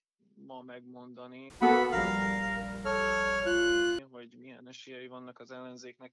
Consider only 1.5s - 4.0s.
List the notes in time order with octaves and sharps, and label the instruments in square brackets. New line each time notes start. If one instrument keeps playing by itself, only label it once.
[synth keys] A#3 B3 A4 [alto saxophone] F#4 [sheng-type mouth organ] B5
[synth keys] A#1 G3 [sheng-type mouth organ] A#4 [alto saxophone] F5
[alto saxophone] A4 [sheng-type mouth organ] C#5 F6
[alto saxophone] F4 [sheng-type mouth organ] F#6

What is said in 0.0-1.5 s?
ma megmondani,